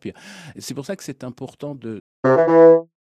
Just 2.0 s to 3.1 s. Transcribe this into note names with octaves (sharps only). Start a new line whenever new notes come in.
C3
E3
E3